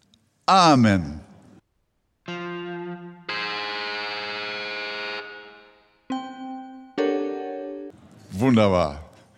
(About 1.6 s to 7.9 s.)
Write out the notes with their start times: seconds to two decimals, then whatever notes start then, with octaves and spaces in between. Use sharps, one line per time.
2.28 F3
3.29 G#4 C5
6.10 C4 G5
6.98 D4 G4 A4 A#4 C#5 F#5